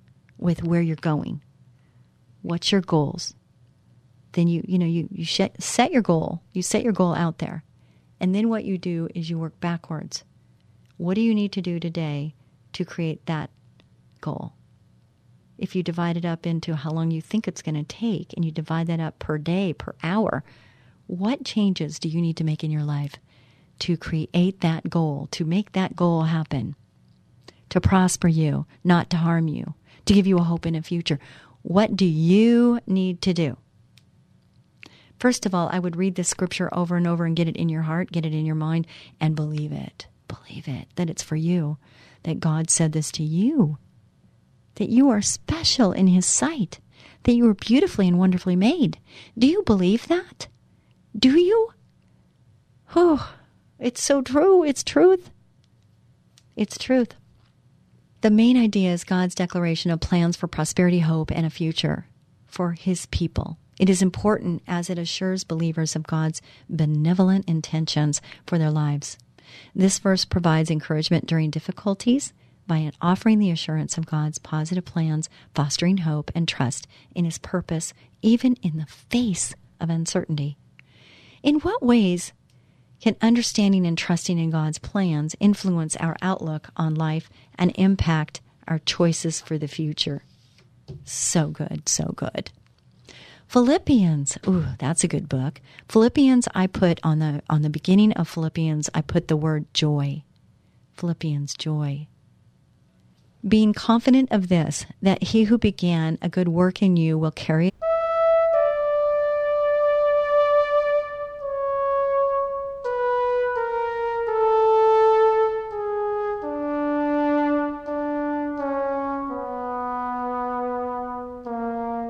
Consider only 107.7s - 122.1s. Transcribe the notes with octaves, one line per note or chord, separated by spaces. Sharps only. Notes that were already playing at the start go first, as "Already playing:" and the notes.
E5
D5
C#5
B4
A#4
A4
G#4
D4
D4
C#4
B3
A#3